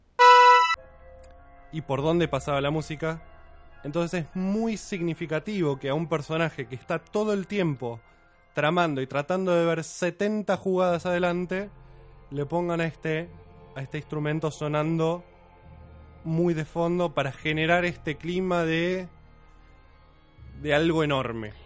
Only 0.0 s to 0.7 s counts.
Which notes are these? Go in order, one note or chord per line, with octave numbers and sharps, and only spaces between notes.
B4 B5 E6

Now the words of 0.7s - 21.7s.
y por dónde pasaba la música. Entonces es muy significativo que a un personaje que está todo el tiempo tramando y tratando de ver 70 jugadas adelante, le pongan a este, a este instrumento sonando muy de fondo para generar este clima de, de algo enorme.